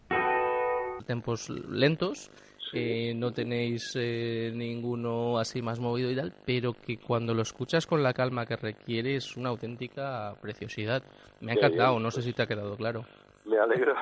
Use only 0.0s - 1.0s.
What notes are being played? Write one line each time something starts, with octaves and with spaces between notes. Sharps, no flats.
F#4 A4 B4 D#5 G5